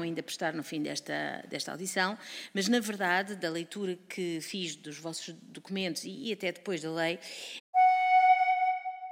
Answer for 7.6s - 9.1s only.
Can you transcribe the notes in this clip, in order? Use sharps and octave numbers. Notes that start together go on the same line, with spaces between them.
F#5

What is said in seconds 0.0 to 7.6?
ainda prestar no fim desta, desta audição, mas, na verdade, da leitura que fiz dos vossos documentos e, até depois da lei,